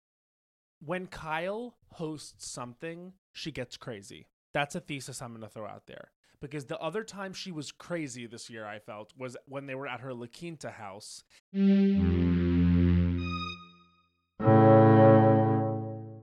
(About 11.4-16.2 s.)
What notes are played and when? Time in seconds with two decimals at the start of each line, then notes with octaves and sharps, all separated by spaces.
11.52 G3
11.94 F2
13.16 D#6
14.41 A2 C#3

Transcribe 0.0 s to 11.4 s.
When Kyle hosts something, she gets crazy. That's a thesis I'm going to throw out there. Because the other time she was crazy this year, I felt, was when they were at her La Quinta house.